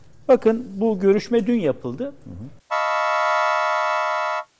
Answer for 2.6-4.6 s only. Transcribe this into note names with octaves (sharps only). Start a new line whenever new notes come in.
D#5 F5 A5 B5 C#6 E6